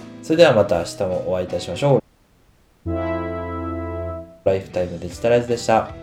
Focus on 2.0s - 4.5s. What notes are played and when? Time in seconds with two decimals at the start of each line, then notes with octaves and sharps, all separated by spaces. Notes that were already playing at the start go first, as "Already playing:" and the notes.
2.85 F2 E4 E5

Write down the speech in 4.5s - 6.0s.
ライフタイムデジタライズでした。